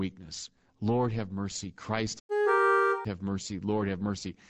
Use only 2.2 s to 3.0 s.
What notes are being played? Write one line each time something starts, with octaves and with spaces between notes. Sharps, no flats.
G#4
G4 A#4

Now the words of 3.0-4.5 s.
have mercy. Lord, have mercy.